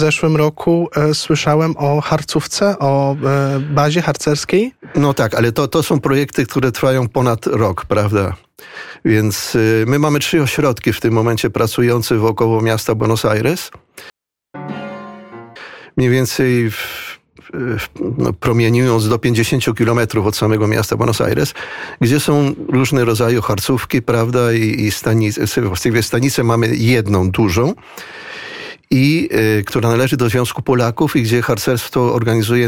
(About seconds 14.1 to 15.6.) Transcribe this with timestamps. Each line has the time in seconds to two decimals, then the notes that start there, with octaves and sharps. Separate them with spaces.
14.54 D3 F#3
14.68 G#2 F#3 G#3 A#3 F4
15.32 A#2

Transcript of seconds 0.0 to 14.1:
zeszłym roku e, słyszałem o harcówce, o e, bazie harcerskiej. No tak, ale to, to są projekty, które trwają ponad rok, prawda? Więc y, my mamy trzy ośrodki w tym momencie pracujące wokoło miasta Buenos Aires.